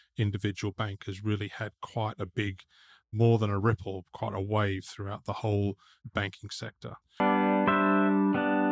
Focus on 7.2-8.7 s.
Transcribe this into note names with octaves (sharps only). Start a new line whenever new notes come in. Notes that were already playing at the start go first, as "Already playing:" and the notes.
Already playing: G3 B3 D4
G3 D4 C5 E5
G3 B3 D4